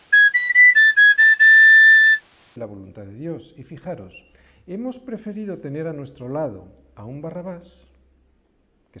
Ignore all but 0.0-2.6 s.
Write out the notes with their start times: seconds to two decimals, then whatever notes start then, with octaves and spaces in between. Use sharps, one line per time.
0.13 G#6
0.34 B6
0.55 B6
0.75 A6
0.97 G#6
1.18 A6
1.40 A6